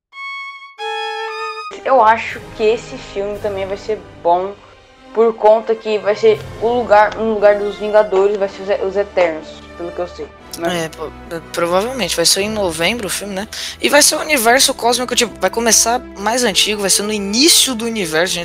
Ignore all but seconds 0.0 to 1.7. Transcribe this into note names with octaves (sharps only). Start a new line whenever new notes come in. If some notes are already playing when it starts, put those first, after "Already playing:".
C#6
A4 G#5
D#6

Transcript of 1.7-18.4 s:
Eu acho que esse filme também vai ser bom por conta que vai ser o lugar, um lugar dos Vingadores, vai ser os os Eternos, pelo que eu sei. né? É, provavelmente vai ser em novembro o filme, né? E vai ser um universo cósmico, tipo, vai começar mais antigo, vai ser no início do universo, gente.